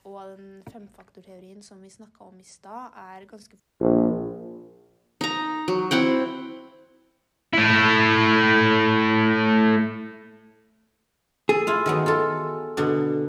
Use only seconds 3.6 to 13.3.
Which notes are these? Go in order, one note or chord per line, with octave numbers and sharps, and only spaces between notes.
A#1
D#4 A#5
F#3
C4 E4 F#5 G5
A3 E4
G#4 A4
E4 F4 F5
D#3 F#3 B3
F4 A4
B2 D3 D4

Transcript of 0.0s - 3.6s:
og den femfaktorteorien som vi snakka om i stad, er ganske